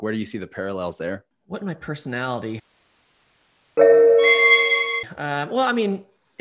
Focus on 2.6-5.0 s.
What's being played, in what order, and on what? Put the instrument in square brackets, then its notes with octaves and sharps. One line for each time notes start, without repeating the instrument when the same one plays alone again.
[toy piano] A#4 C#5 E5
[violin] C#6 C7